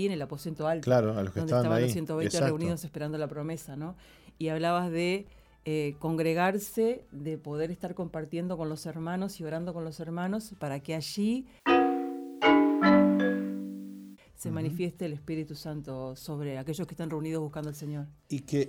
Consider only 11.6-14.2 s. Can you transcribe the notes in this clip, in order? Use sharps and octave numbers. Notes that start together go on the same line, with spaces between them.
C#4 F4 A#4 B4 F#5
D4 E4 G4 A4 D#5 G#5
G3 B3 D4 D5
B4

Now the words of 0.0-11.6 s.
en el aposento alto. Claro, a los que donde estaban, los 120 reunidos esperando la promesa, ¿no? Y hablabas de eh, congregarse, de poder estar compartiendo con los hermanos y orando con los hermanos para que allí